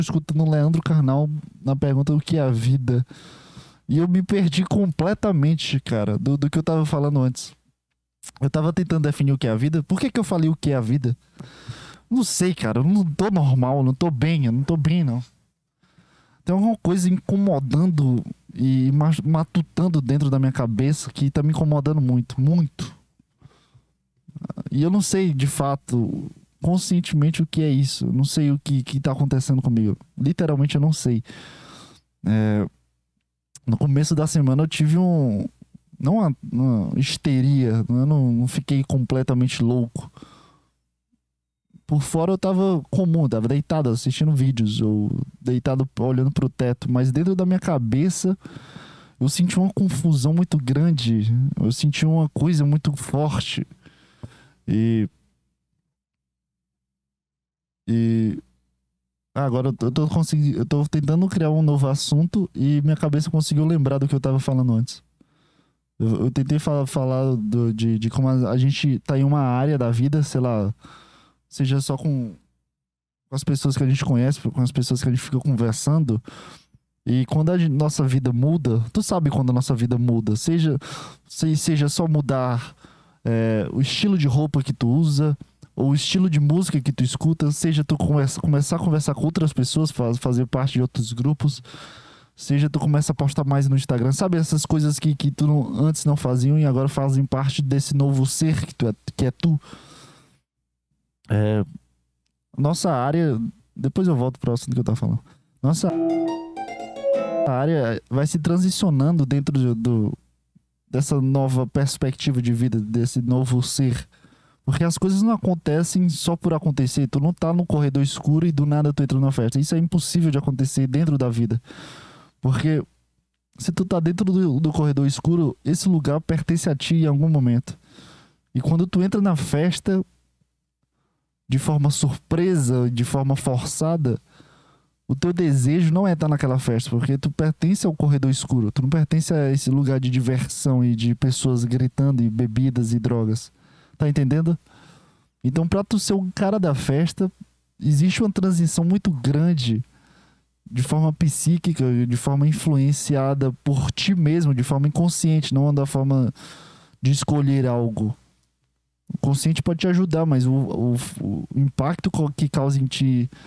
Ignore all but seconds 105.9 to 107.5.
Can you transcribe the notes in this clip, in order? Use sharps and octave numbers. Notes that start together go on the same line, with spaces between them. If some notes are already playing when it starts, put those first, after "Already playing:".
Already playing: E2 C3 F3
F5
A#5
G5
F5
F5
C#5
F2 E3 G#3 C4 E5